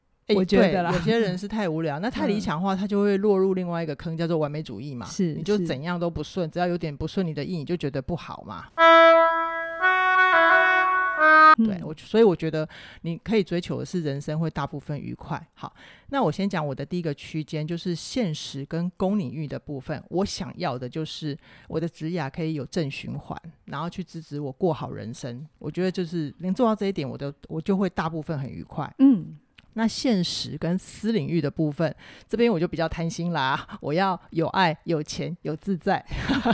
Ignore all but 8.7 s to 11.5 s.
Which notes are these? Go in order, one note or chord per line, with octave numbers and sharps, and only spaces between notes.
E4
F#4
F#4
E4
F#4
D#4